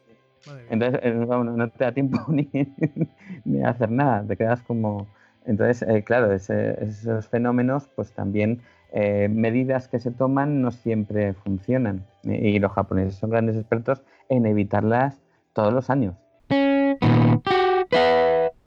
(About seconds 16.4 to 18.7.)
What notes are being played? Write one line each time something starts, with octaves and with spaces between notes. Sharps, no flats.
C#4
A#2 D#3 B3
F#4 G4
B4 E5 F#5